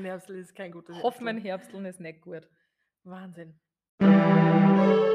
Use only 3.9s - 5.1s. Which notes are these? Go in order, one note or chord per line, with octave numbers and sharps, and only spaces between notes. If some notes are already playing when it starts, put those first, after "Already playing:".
E3 G3
A4 C#5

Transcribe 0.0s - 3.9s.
Herbstel ist kein gutes Hoffen, Herbsteln. Herbsteln ist nicht gut. Wahnsinn.